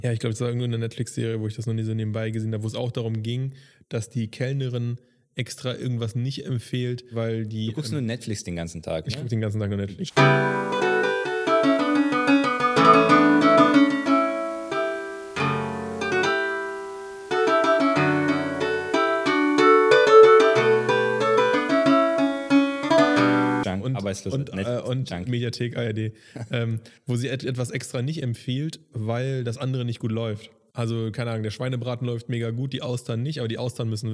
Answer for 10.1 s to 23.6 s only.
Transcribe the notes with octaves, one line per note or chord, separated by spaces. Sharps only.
C#3 G3 B3 E4 G4
B4
F#4 A4
G4 B4
F#4 A4
E4 G4
C#4 E4
B3 D4
C#4
B3
C#4
B3
B3
F#2 E3 A3 C#4
B3
C#4
B3 D4
C#4 E4
B3 D4
C#4
C#4
C#4 E4
E4 G4
F#2 C#3 A3
G4
F#4
E4 G4
F#4 A4
E4 G4
E4 G4
C#4 E4
F#2 D3 F#3 D4 F#4
C#4 E4
F#4 A4
E4 G4
D4 F#4
F#4 A4
B4 D5
A4 C#5
F#4 A4
E4 G4
B2 A3 F#4 A4
G4 B4
A4 C#5
G4 B4
B3 D4
C#4 E4
C#4 E4
C#4
C#4
D4
E4
B3 D4
B2 G3 B3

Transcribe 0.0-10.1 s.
Ja, ich glaube, es war irgendwo eine Netflix-Serie, wo ich das noch nie so nebenbei gesehen habe, wo es auch darum ging, dass die Kellnerin extra irgendwas nicht empfiehlt, weil die. Du guckst nur Netflix den ganzen Tag. ich Ne? gucke den ganzen Tag nur Netflix.